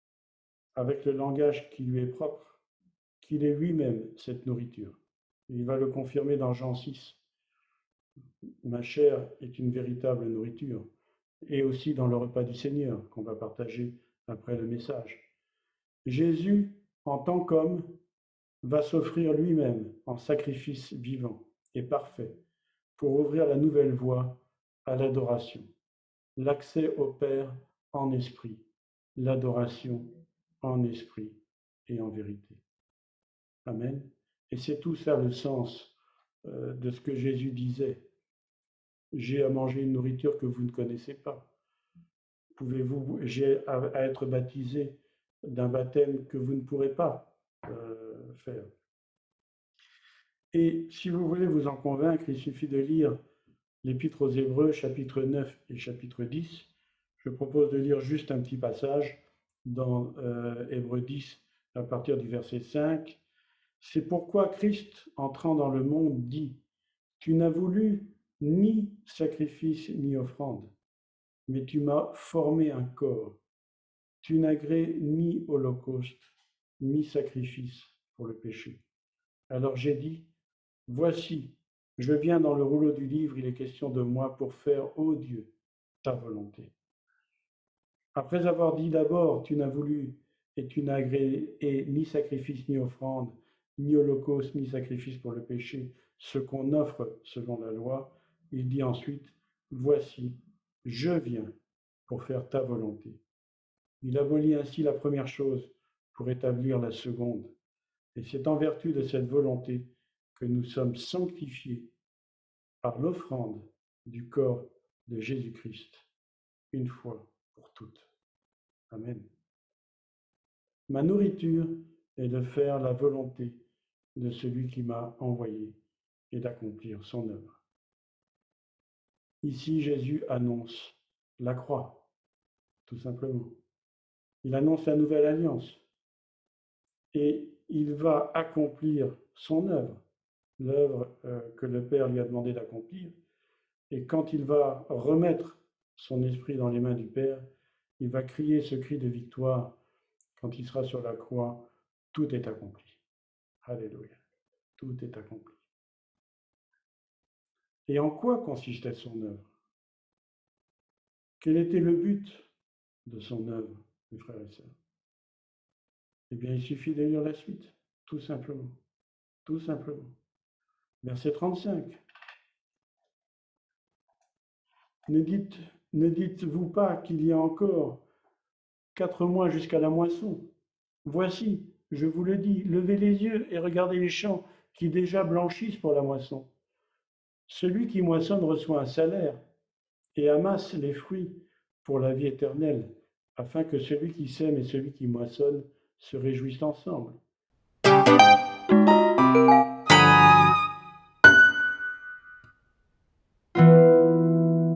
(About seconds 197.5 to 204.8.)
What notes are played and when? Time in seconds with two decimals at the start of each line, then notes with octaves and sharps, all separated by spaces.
197.84 C#3 G3 G4
198.06 B3 D4 G4
198.19 G#2 G5
198.69 G#3 D#4 F#4
198.87 F4 F#4 D#5 A#5
199.18 C3 B5 D6
199.35 A#4 D7
199.48 F5 G#5
199.90 G2 D3 F3 F#4 G#5 A#5 B5 D#6
201.24 F#6
203.55 E3 B3 F4